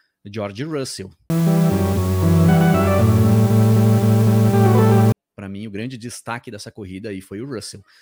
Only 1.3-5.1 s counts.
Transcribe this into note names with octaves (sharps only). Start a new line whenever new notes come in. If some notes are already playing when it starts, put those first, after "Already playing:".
Already playing: E3
G3
F#2
F#2
E3
G3 F#5
F#5
F#2 E5
D5
A2
G3
A2
G3
A2
G3
A2 G4
F#4
B4
G3 A4
G4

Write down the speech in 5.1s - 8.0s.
Para mim, o grande destaque dessa corrida aí foi o Russell.